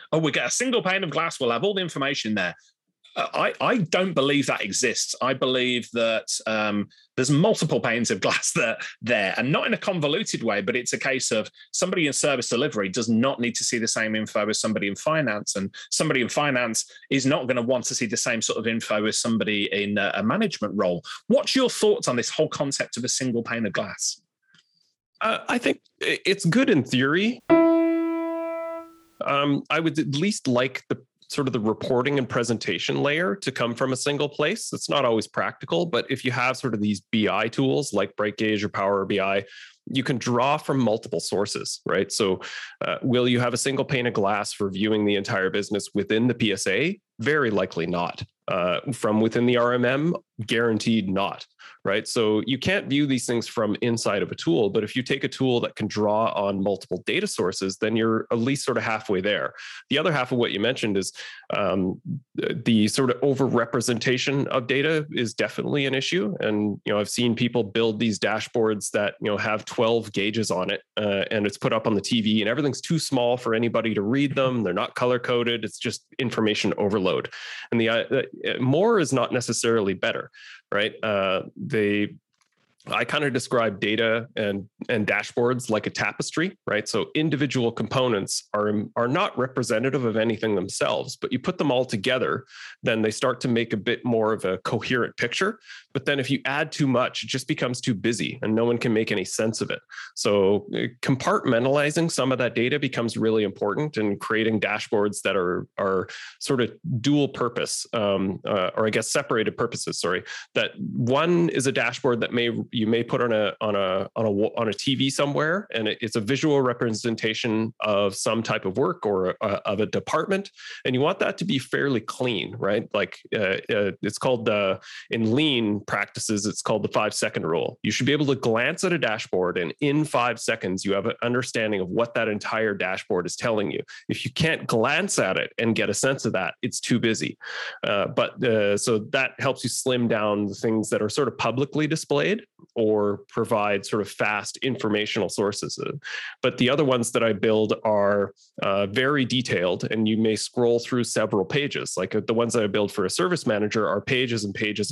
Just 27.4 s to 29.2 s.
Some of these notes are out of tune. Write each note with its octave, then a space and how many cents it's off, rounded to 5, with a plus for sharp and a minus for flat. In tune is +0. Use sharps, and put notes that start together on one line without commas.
E4 +0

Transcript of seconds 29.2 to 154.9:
Um, I would at least like the sort of the reporting and presentation layer to come from a single place. It's not always practical, but if you have sort of these BI tools like BrightGauge or Power BI, you can draw from multiple sources, right? So, uh, will you have a single pane of glass for viewing the entire business within the PSA? Very likely not. Uh, from within the RMM, guaranteed not right? So you can't view these things from inside of a tool, but if you take a tool that can draw on multiple data sources, then you're at least sort of halfway there. The other half of what you mentioned is um, the sort of over representation of data is definitely an issue. And you know, I've seen people build these dashboards that you know have 12 gauges on it, uh, and it's put up on the TV, and everything's too small for anybody to read them. They're not color coded. It's just information overload. And the uh, more is not necessarily better right? Uh, they I kind of describe data and and dashboards like a tapestry, right? So individual components are are not representative of anything themselves, but you put them all together, then they start to make a bit more of a coherent picture. But then if you add too much, it just becomes too busy and no one can make any sense of it. So uh, compartmentalizing some of that data becomes really important and creating dashboards that are are sort of dual purpose, um, uh, or I guess separated purposes. Sorry, that one is a dashboard that may you may put on a on a on a on a TV somewhere, and it's a visual representation of some type of work or uh, of a department, and you want that to be fairly clean, right? Like uh, uh, it's called uh, in lean practices, it's called the five second rule. You should be able to glance at a dashboard, and in five seconds, you have an understanding of what that entire dashboard is telling you. If you can't glance at it and get a sense of that, it's too busy. Uh, but uh, so that helps you slim down the things that are sort of publicly displayed or provide sort of fast informational sources. But the other ones that I build are uh, very detailed, and you may scroll through several pages. Like uh, the ones that I build for a service manager are pages and pages